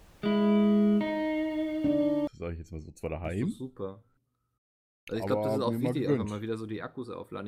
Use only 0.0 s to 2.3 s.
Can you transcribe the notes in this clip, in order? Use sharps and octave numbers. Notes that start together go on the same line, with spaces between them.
G#3 E4
D#4
D4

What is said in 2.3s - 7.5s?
sage ich jetzt mal so. Zwar Das daheim, super. Also ich glaube, das ist auch wichtig, einfach mal wieder so die Akkus aufladen.